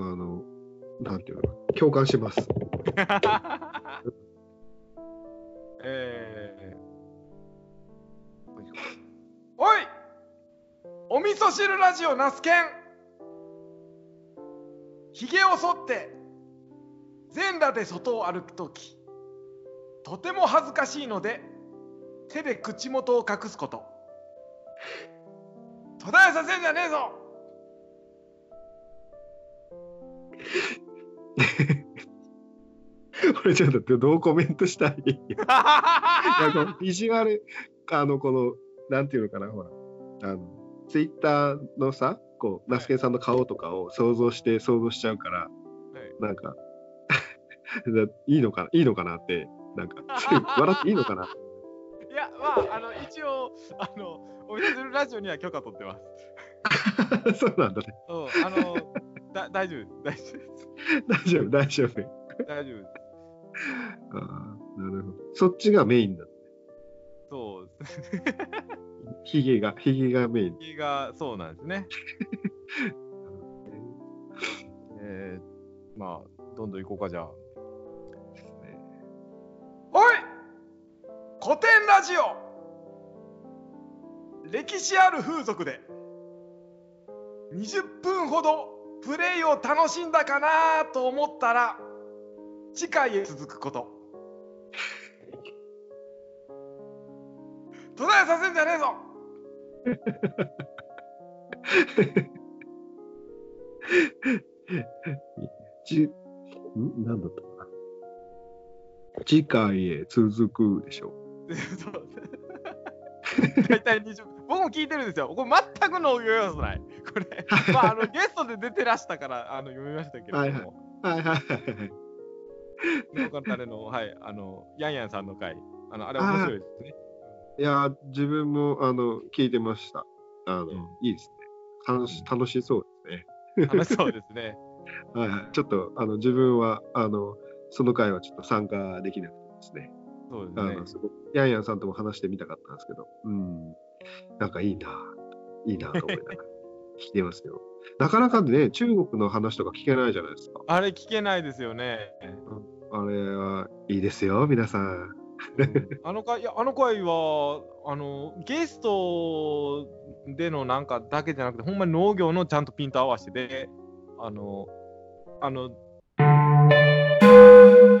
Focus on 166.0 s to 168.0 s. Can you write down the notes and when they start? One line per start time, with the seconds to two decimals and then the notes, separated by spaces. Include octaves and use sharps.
166.19 D3
166.71 D5
167.22 G#3 B4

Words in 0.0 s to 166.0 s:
あの、なんていうのかな。共感します。えー、おい！お味噌汁ラジオナスケンひげを剃って全裸で外を歩くときとても恥ずかしいので手で口元を隠すこと。途絶えさせんじゃねえぞ！俺ちょっとどうコメントしたいい？ビジュアル、あの、この、なんていうのかな、ほら、あの、ツイッターのさ、こう、ナスケンさんの顔とかを想像して想像しちゃうから、はい。なんか、いいのかな、いいのかなって、なんか、笑っていいのかな。いやまああの一応あのラジオには許可取ってます。そうなんだね。うんあのだ大丈夫大丈夫です。大丈夫、大丈夫。大丈夫ですああ、なるほど。そっちがメインだ。そうですヒゲが、ヒゲがメイン。気がそうなんですね。えー、まあ、どんどん行こうか、じゃあ。おい古典ラジオ歴史ある風俗で 20分ほどプレイを楽しんだかなと思ったら 次回へ続くこと。途絶えさせんじゃねえぞち、ん？なんだったかな？次回へ続くでしょ。大体20分。僕も聞いてるんですよ。これ全くの要素ない。これ、 まあ、あのゲストで出てらしたからあの読みましたけれども、はいはいはいはいはい。農家の種の、はい、あの、ヤンヤンさんの回、あの、あれ面白いですね。いやー、自分も、あの、聞いてました。あの、うんいいですね。楽し、楽しそうですね。楽しそうですね。はいはい。ちょっと、あの、自分は、あの、その回はちょっと参加できなくてですね。そうですねヤンヤンさんとも話してみたかったんですけど、うん。なんかいいないいなと思いながら聞いてますよ。なかなかね、中国の話とか聞けないじゃないですか。あれ聞けないですよね。あれはいいですよ、皆さん。あの回、いや、あの回は、あの、ゲストでのなんかだけじゃなくて、ほんまに農業のちゃんとピント合わせてで、あの、あの、